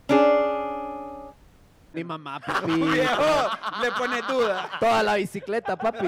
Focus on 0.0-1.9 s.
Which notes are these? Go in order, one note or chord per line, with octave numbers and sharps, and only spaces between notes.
C#4 D4 G#4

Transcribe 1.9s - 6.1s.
Mi mamá, papi. Viejo, le pone duda. Toda la bicicleta, papi.